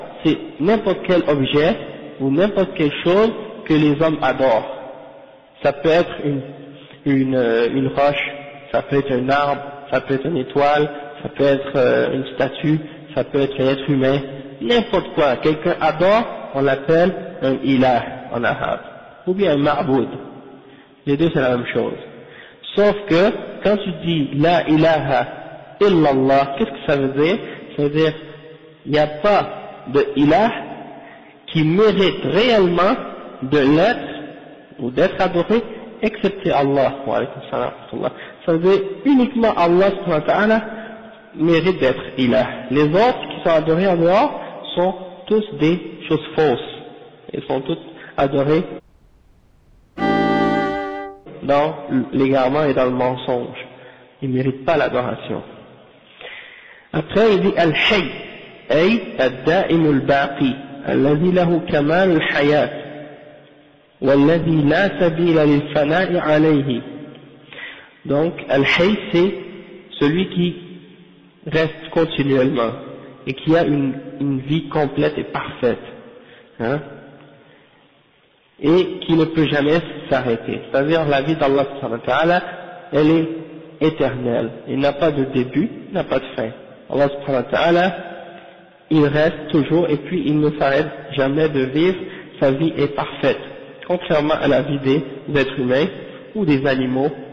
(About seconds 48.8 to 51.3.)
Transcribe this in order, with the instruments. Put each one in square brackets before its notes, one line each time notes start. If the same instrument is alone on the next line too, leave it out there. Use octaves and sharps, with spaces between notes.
[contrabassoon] A1 [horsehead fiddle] D4 G4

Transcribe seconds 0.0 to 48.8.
C'est n'importe quel objet ou n'importe quelle chose que les hommes adorent. Ça peut être une, une, euh, une roche, ça peut être un arbre, ça peut être une étoile, ça peut être euh, une statue, ça peut être un être humain, n'importe quoi. Quelqu'un adore, on l'appelle un ilah en arabe ou bien un ma'boud. Les deux c'est la même chose. Sauf que quand tu dis la ilaha illallah, qu'est-ce que ça veut dire? Ça veut dire il n'y a pas de ilah qui mérite réellement de l'être ou d'être adoré excepté Allah. Ça veut dire uniquement Allah mérite d'être ilah. Les autres qui sont adorés en dehors sont tous des choses fausses. Ils sont tous adorés